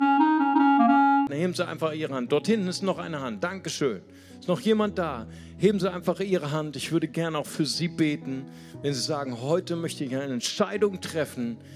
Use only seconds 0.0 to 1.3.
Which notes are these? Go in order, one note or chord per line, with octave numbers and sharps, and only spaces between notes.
C#4
D#4
C#4
D#4
C#4
A#3
C#4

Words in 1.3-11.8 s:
Dann heben Sie einfach Ihre Hand. Dort hinten ist noch eine Hand. Dankeschön. Ist noch jemand da? Heben Sie einfach Ihre Hand. Ich würde gerne auch für Sie beten, wenn Sie sagen, heute möchte ich eine Entscheidung treffen.